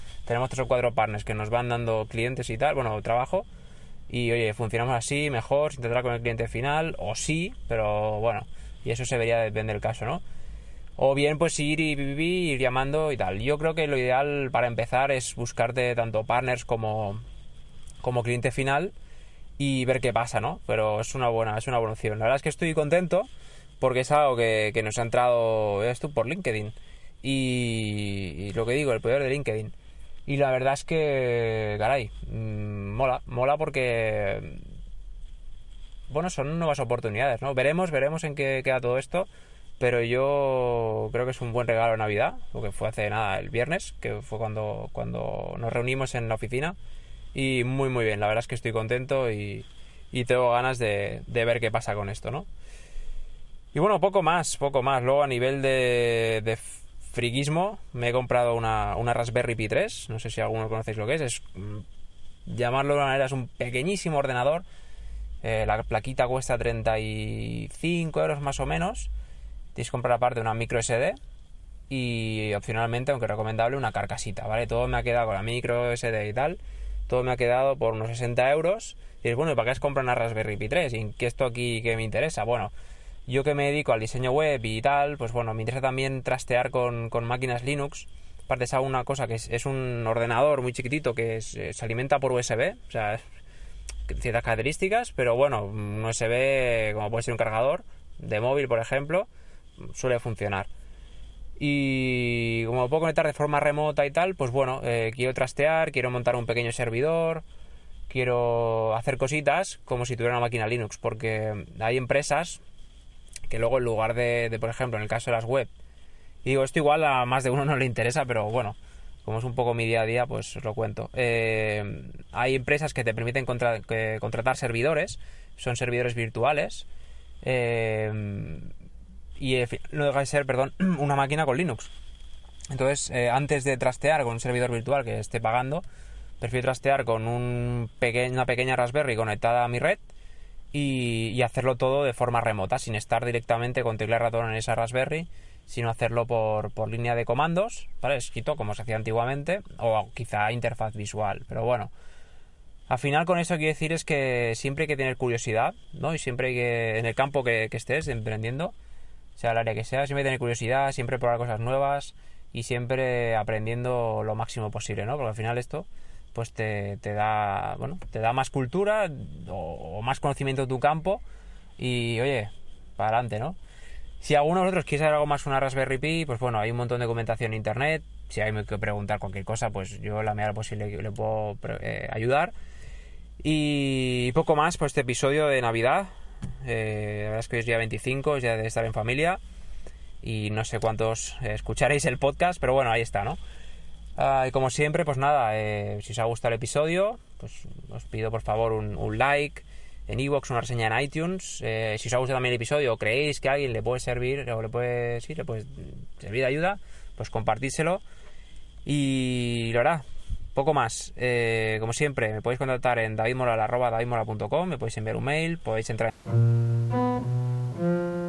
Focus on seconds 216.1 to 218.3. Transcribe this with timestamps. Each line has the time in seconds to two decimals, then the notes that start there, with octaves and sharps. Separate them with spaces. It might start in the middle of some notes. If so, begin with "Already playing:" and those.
216.26 A#2
216.91 B3
217.23 B2
217.77 F3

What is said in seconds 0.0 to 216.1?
tenemos tres o cuatro partners que nos van dando clientes y tal, bueno, trabajo, y oye, funcionamos así, mejor, sin tratar con el cliente final, o sí, pero bueno, y eso se vería, depende del caso, ¿no? O bien, pues ir y vivir, ir llamando y tal. Yo creo que lo ideal para empezar es buscarte tanto partners como, como cliente final y ver qué pasa, ¿no? Pero es una buena, es una buena opción. La verdad es que estoy contento porque es algo que, nos ha entrado esto por LinkedIn. Y, y, lo que digo, el poder de LinkedIn Y la verdad es que, caray, mm, mola, mola porque, bueno, son nuevas oportunidades, ¿no? Veremos, veremos en qué queda todo esto, pero yo creo que es un buen regalo de Navidad, porque fue hace nada, el viernes, que fue cuando, cuando nos reunimos en la oficina, y muy, muy bien, la verdad es que estoy contento y, tengo ganas de, ver qué pasa con esto, ¿no? Y bueno, poco más, poco más. Luego a nivel de friquismo, me he comprado una, Raspberry Pi 3, no sé si alguno conocéis lo que es, es mm, llamarlo de una manera, es un pequeñísimo ordenador, eh, la plaquita cuesta 35 euros más o menos, tienes que comprar aparte una micro SD y opcionalmente, aunque recomendable, una carcasita, ¿vale? Todo me ha quedado con la micro SD y tal, todo me ha quedado por unos 60 euros. Y es bueno, ¿para qué es comprar una Raspberry Pi 3? ¿Y qué esto aquí que me interesa? Bueno, yo que me dedico al diseño web y tal, pues bueno, me interesa también trastear con, máquinas Linux. Aparte es una cosa que es, un ordenador muy chiquitito que eh, se alimenta por USB, o sea, ciertas características, pero bueno, un USB como puede ser un cargador de móvil, por ejemplo, suele funcionar. Y como puedo conectar de forma remota y tal, pues bueno, eh, quiero trastear, quiero montar un pequeño servidor, quiero hacer cositas como si tuviera una máquina Linux, porque hay empresas que luego en lugar de, por ejemplo, en el caso de las web, digo, esto igual a más de uno no le interesa, pero bueno, como es un poco mi día a día, pues lo cuento. Eh, hay empresas que te permiten contratar servidores, son servidores virtuales, eh, y no deja de ser, perdón, una máquina con Linux. Entonces, eh, antes de trastear con un servidor virtual que esté pagando, prefiero trastear con un una pequeña Raspberry conectada a mi red y, hacerlo todo de forma remota, sin estar directamente con tecla y ratón en esa Raspberry, sino hacerlo por, por línea de comandos, ¿vale? Escrito como se hacía antiguamente, o quizá interfaz visual, pero bueno. Al final con eso quiero decir es que siempre hay que tener curiosidad, ¿no? Y siempre hay que, en el campo que, que estés emprendiendo, sea el área que sea, siempre hay que tener curiosidad, siempre probar cosas nuevas y siempre aprendiendo lo máximo posible, ¿no? Porque al final esto pues te, da bueno te da más cultura o, más conocimiento de tu campo y oye para adelante no si alguno de vosotros quiere saber algo más una Raspberry Pi pues bueno hay un montón de documentación en internet. Si hay que preguntar cualquier cosa pues yo la medida posible le puedo eh, ayudar. Y poco más por este episodio de Navidad. Eh, la verdad es que hoy es día 25 es de estar en familia. Y no sé cuántos escucharéis el podcast pero bueno ahí está no Ah, y como siempre, pues nada, eh, si os ha gustado el episodio, pues os pido por favor un, like en iVoox, una reseña en iTunes. Eh, si os ha gustado también el episodio o creéis que a alguien le puede servir o le puede, servir de ayuda, pues compartíselo. Y lo hará. Poco más. Eh, como siempre, me podéis contactar en davidmoral.com, me podéis enviar un mail, podéis entrar